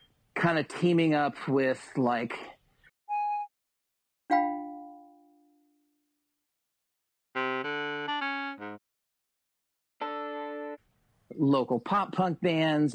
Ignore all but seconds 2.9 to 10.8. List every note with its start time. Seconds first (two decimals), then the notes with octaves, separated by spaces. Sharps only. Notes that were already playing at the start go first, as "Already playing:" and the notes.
3.09 G#5
4.30 D4 F4 F5 G5 B5
7.35 C3
7.64 D3
8.08 D4
8.21 C#4
8.60 G#2
10.01 D4 A4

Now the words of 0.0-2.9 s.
kind of teaming up with like